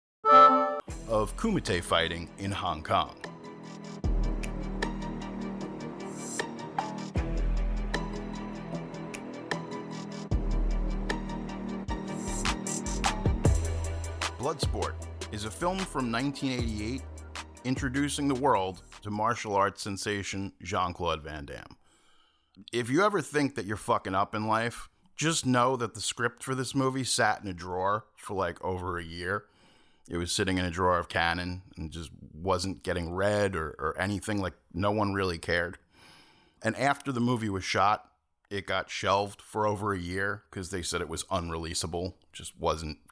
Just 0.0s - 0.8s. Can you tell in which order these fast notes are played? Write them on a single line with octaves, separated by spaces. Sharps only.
A4 D5 C4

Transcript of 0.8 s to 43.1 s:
of kumite fighting in Hong Kong. Bloodsport is a film from 1988 introducing the world to martial arts sensation Jean Claude Van Damme if you ever think that you're fucking up in life, just know that the script for this movie sat in a drawer for like over a year. It was sitting in a drawer of Cannon and just wasn't getting read or, or anything. Like, no one really cared. And after the movie was shot, it got shelved for over a year because they said it was unreleasable, just wasn't